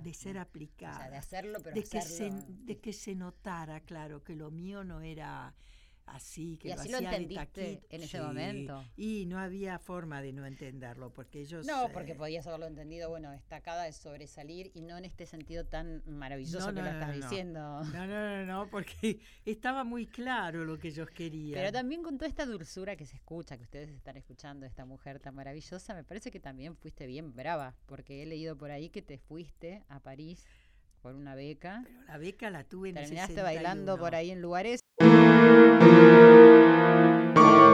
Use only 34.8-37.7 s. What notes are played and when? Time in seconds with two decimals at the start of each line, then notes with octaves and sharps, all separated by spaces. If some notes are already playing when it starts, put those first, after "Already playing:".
35.00 E3 A3 A#3 A#4
35.80 E3 F3 A#3
37.36 A2 D#3 C#6 D6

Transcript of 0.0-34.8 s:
de ser ¿no? aplicada. O sea, de hacerlo, pero de que, se, hacerlo. de que se notara, claro, que lo mío no era así, que ¿Y lo así lo de entendiste taquito. en ese Sí, momento? Y no había forma de no entenderlo, porque ellos... No, eh, porque podías haberlo entendido, bueno, destacada de sobresalir y no en este sentido tan maravilloso No, que no, lo estás no. diciendo. No, no, no, no, porque estaba muy claro lo que ellos querían. Pero también con toda esta dulzura que se escucha, que ustedes están escuchando, esta mujer tan maravillosa, me parece que también fuiste bien brava, porque he leído por ahí que te fuiste a París por una beca. Pero la beca la tuve en el Terminaste 61. bailando por ahí en lugares.